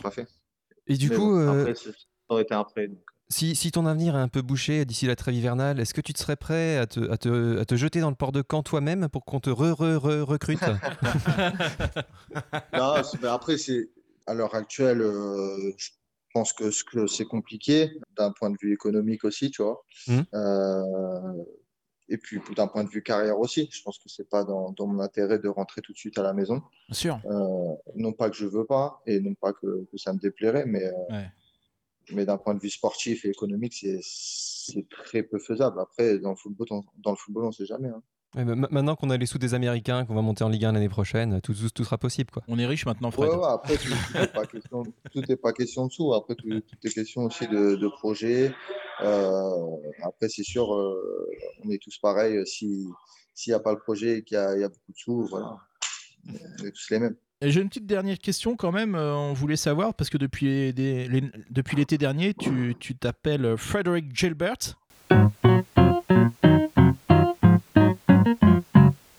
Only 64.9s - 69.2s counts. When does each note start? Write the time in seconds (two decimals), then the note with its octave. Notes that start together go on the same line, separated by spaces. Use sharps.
65.11 G#2 D#3 F#3 F#4
65.44 A#2 F#3 F#4
65.77 F2 C3 F#3 F4
66.10 F#3
66.15 A#2
66.44 F#2 D#3 F#3 D#4
66.77 F2 C3 F#3
67.10 F#2 D#3 F#3 F4
67.43 G#2 F3
67.76 G#2 F#3 D#4
68.09 G#2 F#3 C#4
68.26 A#3
68.42 F#2 F3 G#3
68.75 F#2 C#3 F#3 G#3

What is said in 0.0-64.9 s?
c'est pas fait. Et du Mais coup, bon, euh, après, ça aurait été donc. Si, si ton avenir est un peu bouché d'ici la trêve hivernale, est-ce que tu te serais prêt à te, à te, à te jeter dans le port de Caen toi-même pour qu'on te re-re-re-recrute Non, c'est- mais après, c'est à l'heure actuelle, euh, je pense que, ce que c'est compliqué d'un point de vue économique aussi, tu vois. Mhm. Euh, et puis d'un point de vue carrière aussi, je pense que c'est pas dans, dans mon intérêt de rentrer tout de suite à la maison. Bien sûr. Euh, non pas que je veux pas et non pas que, que ça me déplairait, mais euh, mais d'un point de vue sportif et économique, c'est c'est très peu faisable. Après, dans le football, on, dans le football, on sait jamais. Hein. Bah, Maintenant qu'on a les sous des Américains, qu'on va monter en Ligue 1 l'année prochaine, tout, tout, tout sera possible. Quoi. On est riche maintenant, Ouais, ouais, après, tout tout est pas question, pas de sous. Après, tout, tout est question aussi de, de projet. Euh, après, c'est sûr, euh, on est tous pareils. Si s'il n'y a pas le projet et qu'il y a, il y a beaucoup de sous, voilà, on est tous les mêmes. J'ai une petite dernière question quand même. euh, on voulait savoir, parce que depuis les- des- les- depuis l'été dernier, tu tu t'appelles Frederick Gilbert.